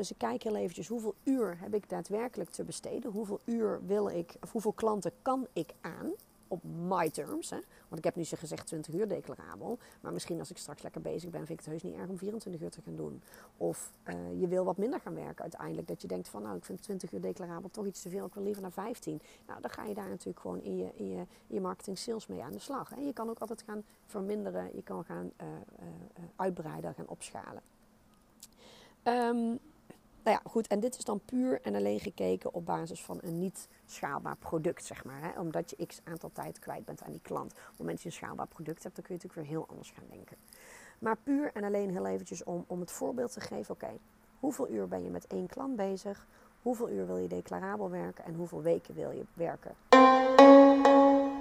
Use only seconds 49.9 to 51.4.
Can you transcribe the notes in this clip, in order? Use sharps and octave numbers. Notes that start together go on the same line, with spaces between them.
C4
C#4
C#4